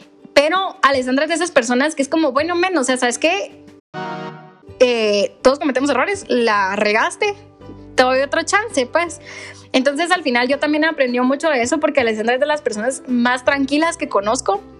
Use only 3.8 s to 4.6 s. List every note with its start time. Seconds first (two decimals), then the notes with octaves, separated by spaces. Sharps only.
3.94 D#3 F#3 A#3 F#4
4.05 F4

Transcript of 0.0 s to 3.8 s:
Pero Alessandra es de esas personas que es como, bueno, menos, o sea, ¿sabes qué?